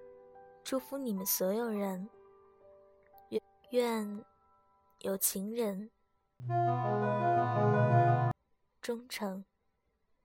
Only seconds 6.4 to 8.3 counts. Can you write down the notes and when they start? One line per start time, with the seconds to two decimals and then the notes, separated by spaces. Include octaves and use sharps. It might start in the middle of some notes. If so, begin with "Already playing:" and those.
Already playing: B2
6.49 F4
6.66 B3
6.84 G#3
7.01 B4
7.19 F4
7.36 A#2 B3
7.55 D3 G#3
7.61 B2
7.72 B4
7.84 B2
7.89 F4
8.06 B3